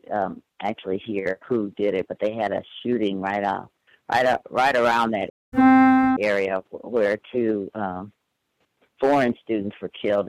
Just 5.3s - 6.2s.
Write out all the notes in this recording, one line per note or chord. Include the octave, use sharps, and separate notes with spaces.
C4